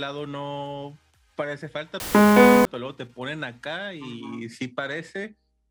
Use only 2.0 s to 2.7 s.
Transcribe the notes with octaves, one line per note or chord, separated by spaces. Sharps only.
G#3
B3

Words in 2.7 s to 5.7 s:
pero luego te ponen acá y sí parece.